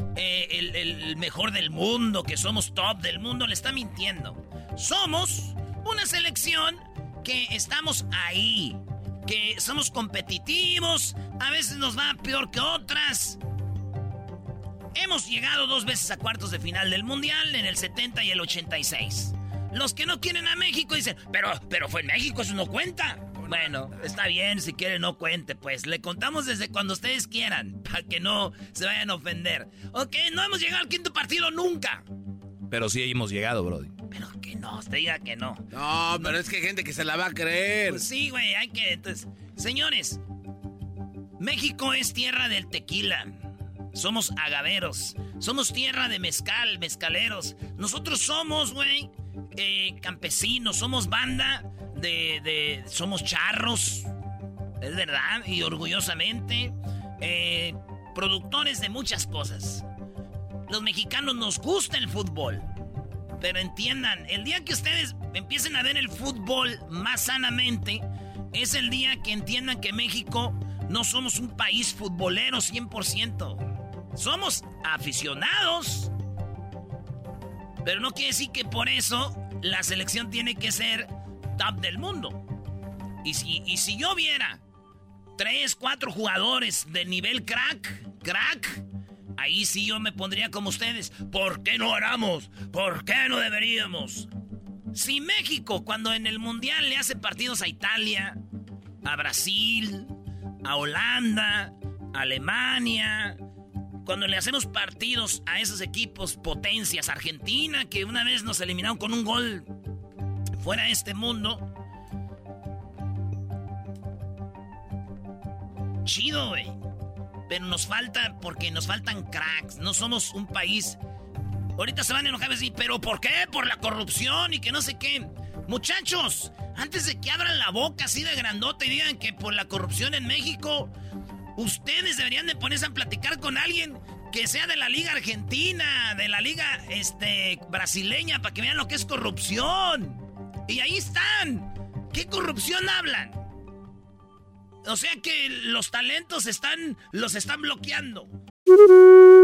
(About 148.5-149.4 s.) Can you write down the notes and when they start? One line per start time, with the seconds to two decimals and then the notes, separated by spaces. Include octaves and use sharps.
148.67 F#4
148.78 G#4
148.88 F#4